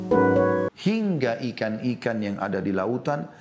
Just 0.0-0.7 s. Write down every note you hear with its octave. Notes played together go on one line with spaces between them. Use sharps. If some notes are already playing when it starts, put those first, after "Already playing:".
Already playing: G#2 F#3
G#2 F#3 C#4 F#4 A#4 B4
C#5